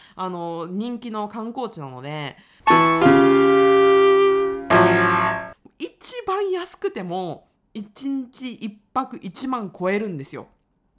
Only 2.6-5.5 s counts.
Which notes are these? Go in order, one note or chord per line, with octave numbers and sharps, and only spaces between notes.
E3 A5 C#6
C#3 F4 G4
A1 F3 F#3